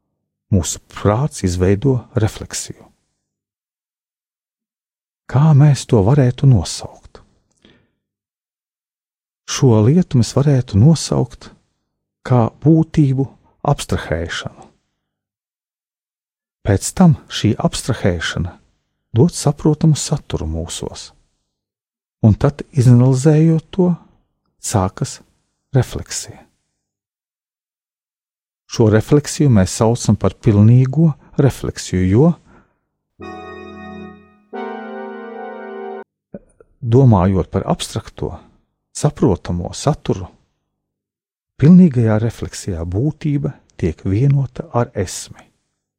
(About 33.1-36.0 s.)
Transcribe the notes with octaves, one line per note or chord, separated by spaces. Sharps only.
F2 G#3 E4 F#4 D#6 A#6
A3 B3 G4 A#4 C5 F#5